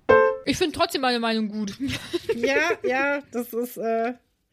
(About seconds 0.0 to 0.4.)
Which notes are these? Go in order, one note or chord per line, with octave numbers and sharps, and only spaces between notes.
A4 C5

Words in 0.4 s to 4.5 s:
Ich finde trotzdem meine Meinung gut. Ja, ja, das ist, äh,